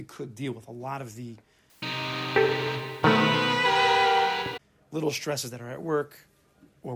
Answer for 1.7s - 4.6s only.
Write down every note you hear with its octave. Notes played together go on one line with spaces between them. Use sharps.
C3 D#4
G4 A4
B2 D#3 A3 B3 B4 C5
G4 G#4 A#4 F#5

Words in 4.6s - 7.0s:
little stresses that are at work, or